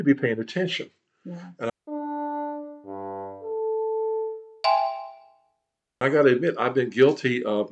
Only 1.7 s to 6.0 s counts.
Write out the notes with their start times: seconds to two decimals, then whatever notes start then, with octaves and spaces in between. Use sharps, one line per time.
1.88 D4
2.85 G2
3.42 A4
4.64 E5 G5 G#5 C6